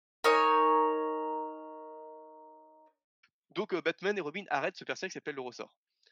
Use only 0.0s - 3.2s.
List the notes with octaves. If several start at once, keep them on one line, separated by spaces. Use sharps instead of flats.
D#4 A#4 C#5 G#5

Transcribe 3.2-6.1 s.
Donc euh, Batman et Robin arrêtent ce personnage qui s'appelle le ressort.